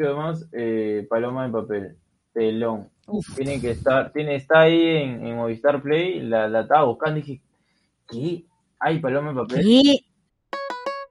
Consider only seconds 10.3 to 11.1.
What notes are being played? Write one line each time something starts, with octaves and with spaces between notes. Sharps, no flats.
C#5
B4
C#5